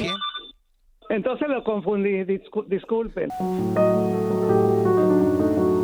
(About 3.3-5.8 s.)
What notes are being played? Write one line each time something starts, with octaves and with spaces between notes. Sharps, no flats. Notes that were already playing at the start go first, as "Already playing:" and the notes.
Already playing: F#5
F#3
A2
F#3 D#5
A3
A3
F#3
A4
A2 G4
F#3
F#3 F#4
D#4
F#3
D4
F#2 D#4
A3 D#4
F#3 F#4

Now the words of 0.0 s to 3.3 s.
quién? Entonces lo confundí, discu- disculpen.